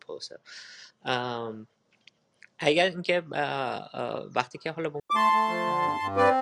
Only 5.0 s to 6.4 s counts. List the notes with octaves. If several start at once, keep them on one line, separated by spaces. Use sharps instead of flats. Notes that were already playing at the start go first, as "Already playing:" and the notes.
D6
A3 A5 C6
A3
F3
D3
G2
G2
C4 B4 D5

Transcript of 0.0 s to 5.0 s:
پروسه اگر اینکه وقتی که حالا با